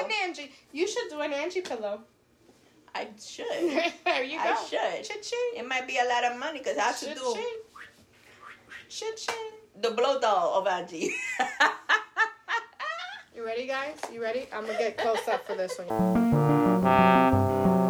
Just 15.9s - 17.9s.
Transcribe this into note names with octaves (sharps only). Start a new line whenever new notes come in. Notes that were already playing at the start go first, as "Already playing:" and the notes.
Already playing: A2
F#3
A#3
A#2 D3
D4
F#3
G2 C3
F#3
C4
G2 C3
G2
F#3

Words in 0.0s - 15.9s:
an Angie. You should do an Angie pillow. I should. there you go. I should. Cha-ching. It might be a lot of money because I have to do Cha-ching. The blow doll of Angie. You ready, guys? You ready? I'm gonna get close up for this one.